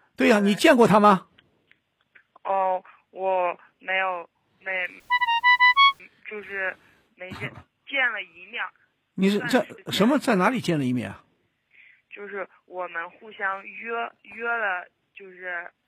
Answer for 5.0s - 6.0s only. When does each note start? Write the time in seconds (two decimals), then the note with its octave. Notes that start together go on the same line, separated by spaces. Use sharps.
5.10 B5
5.20 B5
5.26 A#5
5.43 B5
5.59 B5
5.76 C#6